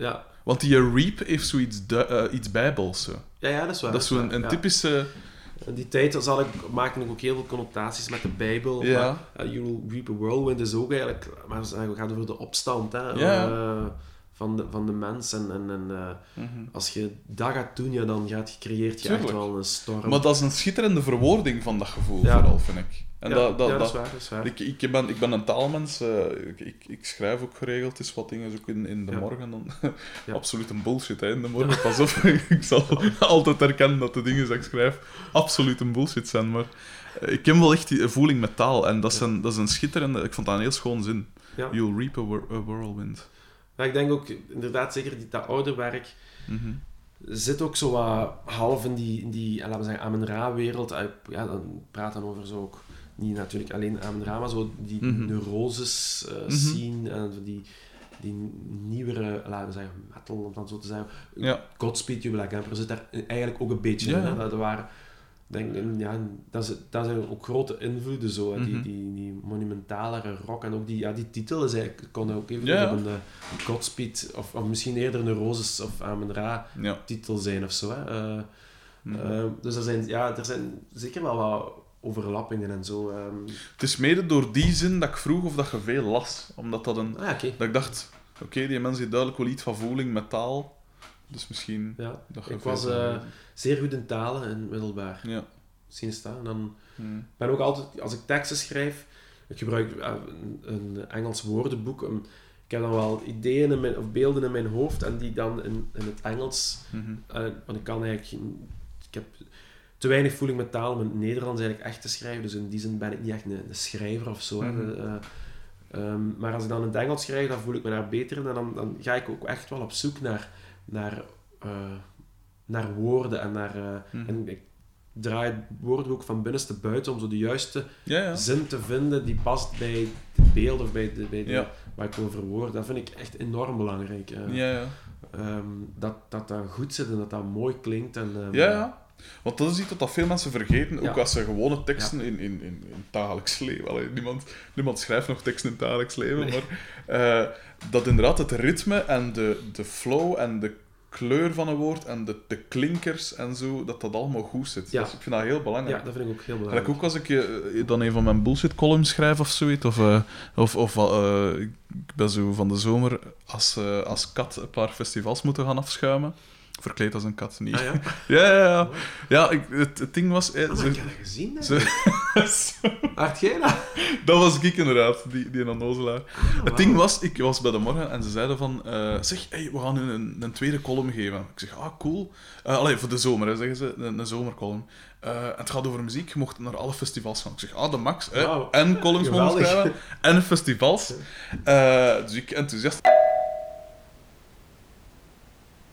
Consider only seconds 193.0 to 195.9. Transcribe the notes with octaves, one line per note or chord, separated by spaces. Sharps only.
D#5 E5 F#5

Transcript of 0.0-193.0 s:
Ja. Want die reap heeft zoiets eh, iets bijbels. Zo. Ja, ja, dat is waar. Dat is zo'n een ja. typische... In die tijd zal ik, maakte ik ook heel veel connotaties met de Bijbel. Ja. Maar, uh, Reap a Whirlwind is ook eigenlijk... Maar het gaat over de opstand hè, Ja. eh, van de, van de mens. En, en, en eh, Mhm. als je dat gaat doen, ja, dan gaat, creëert je echt wel een storm. Maar dat is een schitterende verwoording van dat gevoel, Ja. vooral, vind ik. En ja, dat, dat, ja, dat is dat- waar, dat is waar. ik, ik, ben, ik ben een taalmens, eh, ik, ik, schrijf ook geregeld eens wat dingen, ook in, in de Ja. morgen. Dan. Absoluut een bullshit hè, in de morgen, pas op. ik zal altijd erkennen dat de dingen die ik schrijf absoluut een bullshit zijn, maar eh, ik heb wel echt die voeling met taal en dat is, een, dat is een schitterende, ik vond dat een heel schoon zin. You'll reap a whirlwind. Maar ik denk ook, inderdaad, zeker die, dat ouder werk Mhm. zit ook zo wat half in die, in die laten we zeggen, Amen Ra-wereld. Eh, Ja, dan praat dan over zo ook, niet natuurlijk alleen Amen Ra, maar zo die Mhm. neuroses Mhm. zien en die, die nieuwere, laten we zeggen, metal, om dan zo te zeggen. Ja. Godspeed Black Emperor zit daar eigenlijk ook een beetje Ja, in. Hè? Dat waren, denk, ik, ja, dat, is, dat zijn ook grote invloeden, zo, hè. die, Mhm. die, die monumentalere rock. En ook die, ja, die titel is eigenlijk, kon ook even Ja, een eh, Godspeed, of, of misschien eerder Neurosis of Amen Ra Ja. titel zijn of zo. Hè. Eh, Mhm. eh, dus er zijn, ja, er zijn zeker wel wat overlappingen en zo. ehm. Het is mede door die zin dat ik vroeg of dat je veel las. Omdat dat een... ah. Dat ik dacht, oké, die mensen heeft duidelijk wel iets van voeling met taal. Dus misschien... Ja. Dat Ik was eh, zeer goed in talen in middelbaar. Ja. Zien staan. Dan Mhm. ben ook altijd, als ik teksten schrijf, ik gebruik eh, een, een Engels woordenboek. ik heb dan wel ideeën in mijn, of beelden in mijn hoofd en die dan in, in het Engels. Mhm. eh, want ik kan eigenlijk. Ik heb te weinig voeling met taal om in het Nederlands eigenlijk echt te schrijven. Dus in die zin ben ik niet echt een, een schrijver of zo. Mhm. Eh, ehm, maar als ik dan in het Engels schrijf, dan voel ik me daar beter in. En dan, dan ga ik ook echt wel op zoek naar, naar, eh, naar woorden en naar. eh, Mhm. en ik draai het woordenboek van binnenste buiten om zo de juiste Ja, ja. zin te vinden die past bij het beeld of bij, de, bij de, Ja. waar ik wil verwoorden. Dat vind ik echt enorm belangrijk. eh. Ja, ja. Ehm, dat, dat dat goed zit en dat dat mooi klinkt. En, ehm, Ja, ja. Want dat is iets wat dat veel mensen vergeten, ook als ze gewone teksten in, in, in, in het dagelijks leven... Allee, niemand, niemand schrijft nog teksten in het dagelijks leven, Nee. maar eh, dat inderdaad het ritme en de, de flow en de kleur van een woord en de, de klinkers en zo, dat dat allemaal goed zit. Ja. Dus ik vind dat heel belangrijk. ja, dat vind ik ook heel Gelijk belangrijk. ook als ik eh, dan een van mijn bullshit columns schrijf of zoiets, of, eh, of, of ik ben zo van de zomer als, als kat een paar festivals moeten gaan afschuimen. Verkleed als een kat, niet. Ah, ja? Ja, ja, ja. Ja, ik, het, het ding was... eh, Ah, maar ze- ik heb dat gezien. ze- Had jij dat? dat was ik inderdaad, die, die onnozelaar. Het wauw. ding was, ik was bij de morgen en ze zeiden van... eh, zeg, hey, we gaan u een, een tweede column geven. Ik zeg, ah, cool. Allee, voor de zomer, hè, zeggen ze. Een, een zomercolumn. Eh, het gaat over muziek. Je mocht naar alle festivals gaan. Ik zeg, ah, de max. Hè. En columns mogen schrijven. En festivals. Dus ik enthousiast.